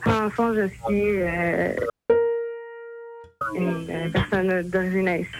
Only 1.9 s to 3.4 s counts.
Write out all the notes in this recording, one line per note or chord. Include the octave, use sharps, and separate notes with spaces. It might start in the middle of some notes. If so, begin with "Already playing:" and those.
A#4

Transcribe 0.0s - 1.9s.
En enfant, je suis euh,